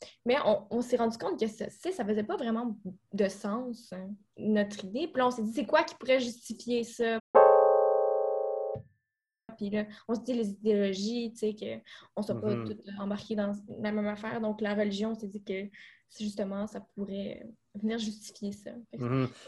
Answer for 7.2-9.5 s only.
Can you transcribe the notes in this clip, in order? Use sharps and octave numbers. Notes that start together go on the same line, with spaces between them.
G#4 A4 C5 C#5 D#5 G5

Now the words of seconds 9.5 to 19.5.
Puis là, on s'est dit les idéologies, tu sais, qu'on ne soit pas tous embarqués dans la même affaire. Donc, la religion, on s'est dit que justement, ça pourrait venir justifier ça. Mm